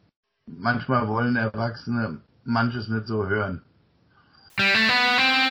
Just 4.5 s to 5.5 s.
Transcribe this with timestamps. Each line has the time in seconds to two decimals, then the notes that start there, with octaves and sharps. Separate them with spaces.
4.59 G3
4.74 A3
4.89 B3
5.18 C4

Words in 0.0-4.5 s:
manchmal wollen Erwachsene manches nicht so hören.